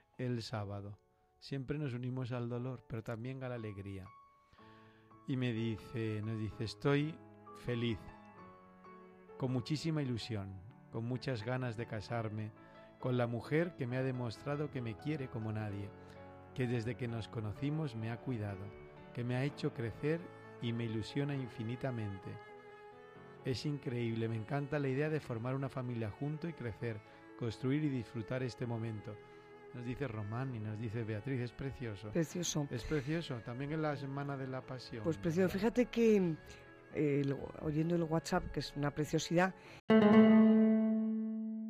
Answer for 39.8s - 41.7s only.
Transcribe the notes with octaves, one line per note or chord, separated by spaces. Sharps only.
A3
G#3
A3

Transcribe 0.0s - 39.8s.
el sábado. Siempre nos unimos al dolor, pero también a la alegría. Y me dice, nos dice, estoy feliz, con muchísima ilusión, con muchas ganas de casarme con la mujer que me ha demostrado que me quiere como nadie, que desde que nos conocimos me ha cuidado, que me ha hecho crecer y me ilusiona infinitamente. Es increíble, me encanta la idea de formar una familia junto y crecer, construir y disfrutar este momento. Nos dice Román y nos dice Beatriz, es precioso. Precioso. Es precioso, también en la Semana de la Pasión. Pues precioso, fíjate que eh, oyendo el WhatsApp, que es una preciosidad,